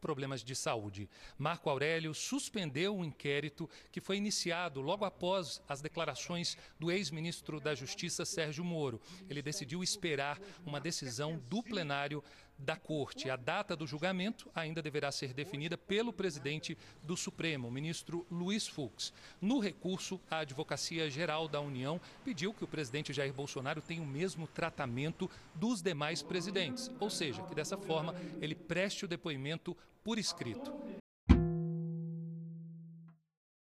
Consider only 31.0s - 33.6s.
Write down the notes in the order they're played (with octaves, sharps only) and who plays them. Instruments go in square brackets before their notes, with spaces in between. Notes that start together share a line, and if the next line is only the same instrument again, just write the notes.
[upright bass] E3 F4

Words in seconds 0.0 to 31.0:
problemas de saúde. Marco Aurélio suspendeu o um inquérito que foi iniciado logo após as declarações do ex-ministro da Justiça, Sérgio Moro. Ele decidiu esperar uma decisão do plenário da Corte. A data do julgamento ainda deverá ser definida pelo presidente do Supremo, o ministro Luiz Fux. No recurso, a Advocacia Geral da União pediu que o presidente Jair Bolsonaro tenha o mesmo tratamento dos demais presidentes, ou seja, que dessa forma ele preste o depoimento por escrito.